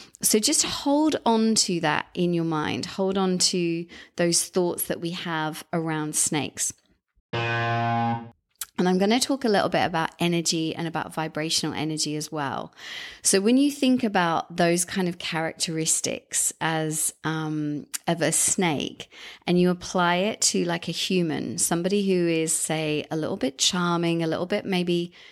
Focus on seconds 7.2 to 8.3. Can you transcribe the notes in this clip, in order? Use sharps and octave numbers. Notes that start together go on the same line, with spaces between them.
A#2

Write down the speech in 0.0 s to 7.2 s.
So just hold on to that in your mind. Hold on to those thoughts that we have around snakes.